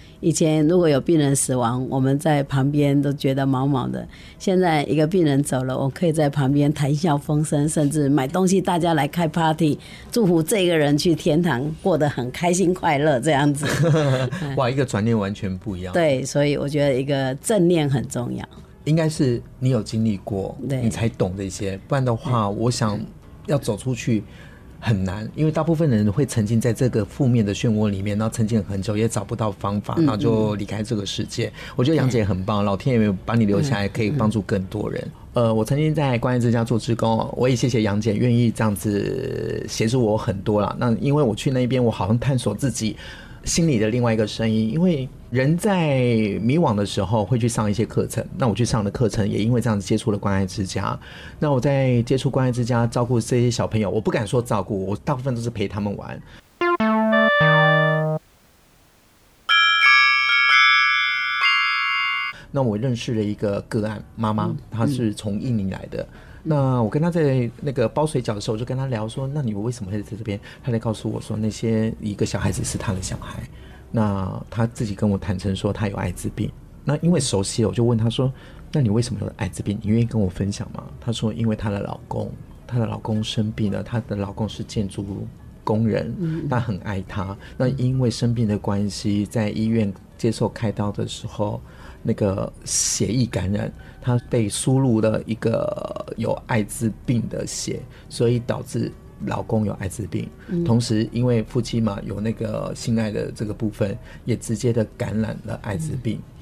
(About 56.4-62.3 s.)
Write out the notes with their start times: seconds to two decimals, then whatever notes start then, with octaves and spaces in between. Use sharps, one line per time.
56.61 F4
56.80 A3
57.12 D5
57.41 D#3
59.49 E6 F6 G#6 D7 G7
59.81 D6 G#6 C#7 D7
60.29 F6 C#7
60.49 E6 F#6 C7 C#7
61.41 C#6 C7 F7